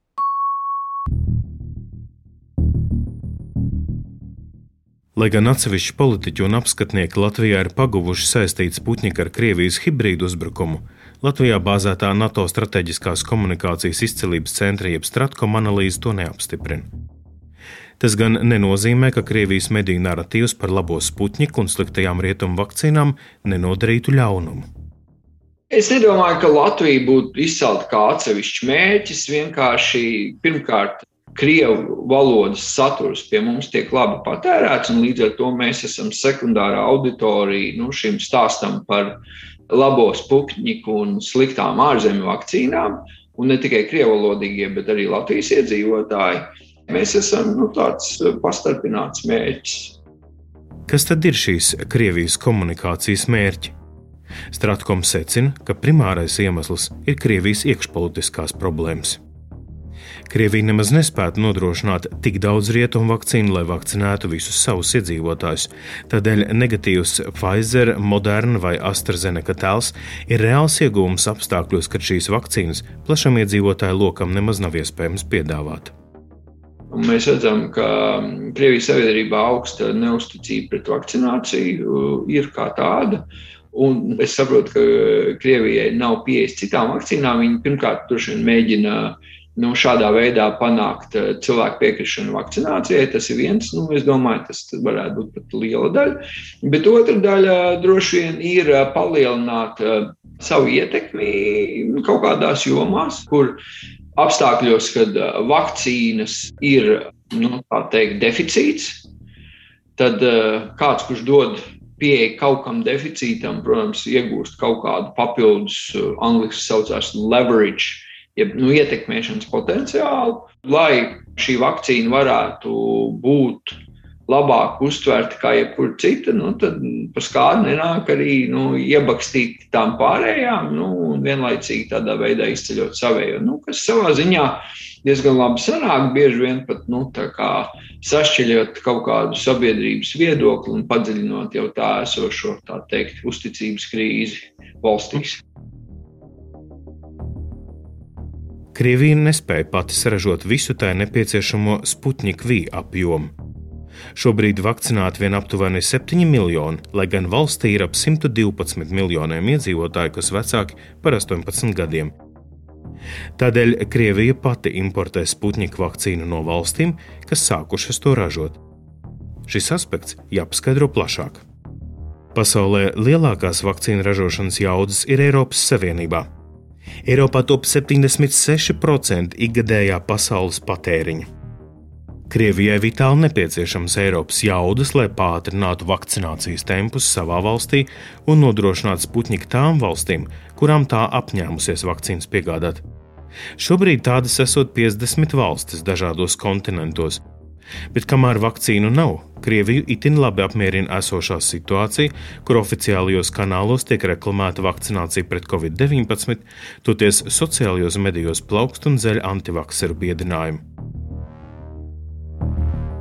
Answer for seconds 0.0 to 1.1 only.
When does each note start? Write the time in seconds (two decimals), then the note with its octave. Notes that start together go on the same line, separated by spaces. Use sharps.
0.18 C#6